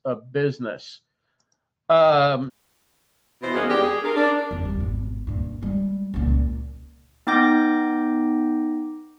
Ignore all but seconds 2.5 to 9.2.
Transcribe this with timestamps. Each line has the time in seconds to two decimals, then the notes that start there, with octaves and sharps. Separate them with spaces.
3.42 E2 B2 E4 C5
3.54 D#3 F#3 G#3 A#3 B3 C#4
3.69 E2 G#3 D4 G4
3.82 G#4
4.02 D4 F4 A#4
4.16 D4
4.51 F2 G#3
4.65 F2 G3
4.80 G#1 B2
5.27 G2 A#2
5.62 G3 G#3
6.14 C#2 A#2
7.27 B3 D#4 G5 D6 G6 A#6